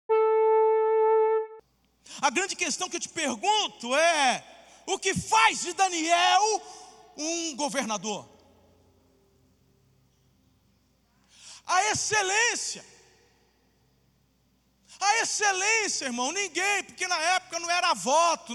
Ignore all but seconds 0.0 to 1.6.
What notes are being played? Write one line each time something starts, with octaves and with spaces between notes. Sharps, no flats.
A4